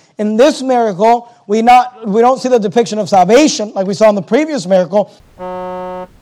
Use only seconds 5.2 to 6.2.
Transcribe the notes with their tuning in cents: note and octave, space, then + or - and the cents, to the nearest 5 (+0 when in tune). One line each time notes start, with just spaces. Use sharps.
F#3 -25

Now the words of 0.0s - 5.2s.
In this miracle, we, not, we don't see the depiction of salvation like we saw in the previous miracle.